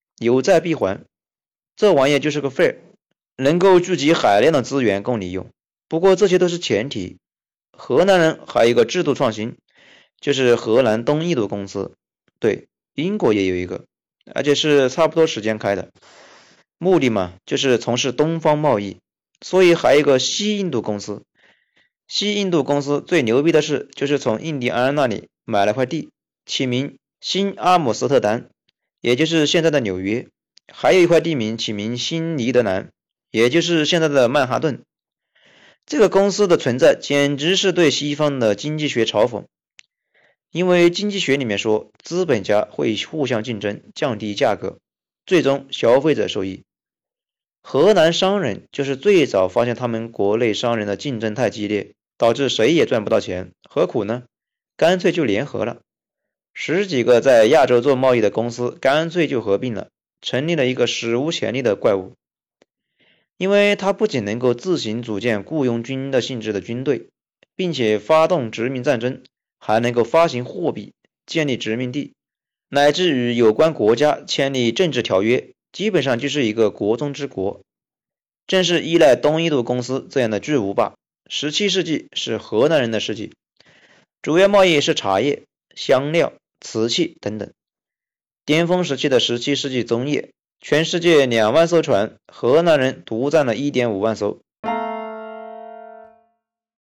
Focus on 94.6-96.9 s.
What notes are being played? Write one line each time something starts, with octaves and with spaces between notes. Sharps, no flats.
A3 F5 A#5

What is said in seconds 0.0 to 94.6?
：“有债必还。”这玩意就是个废，能够聚集海量的资源供你用。不过这些都是前提。河南人还有一个制度创新，就是河南东印度公司。对，英国也有一个。而且是差不多时间开的，目的嘛，就是从事东方贸易，所以还有一个西印度公司。西印度公司最牛逼的是，就是从印第安那里买了块地，起名新阿姆斯特丹，也就是现在的纽约；还有一块地名起名新尼德兰，也就是现在的曼哈顿。这个公司的存在简直是对西方的经济学嘲讽。因为经济学里面说，资本家会互相竞争，降低价格，最终消费者受益。河南商人就是最早发现他们国内商人的竞争太激烈，导致谁也赚不到钱，何苦呢？干脆就联合了，十几个在亚洲做贸易的公司，干脆就合并了，成立了一个史无前例的怪物。因为他不仅能够自行组建雇佣军的性质的军队，并且发动殖民战争。还能够发行货币，建立殖民地，乃至与有关国家签立政治条约，基本上就是一个国中之国。正是依赖东印度公司这样的巨无霸，十七世纪是荷兰人的世纪，主要贸易是茶叶、香料、瓷器等等。巅峰时期的十七世纪中叶，全世界两万艘船，荷兰人独占了一点五万艘，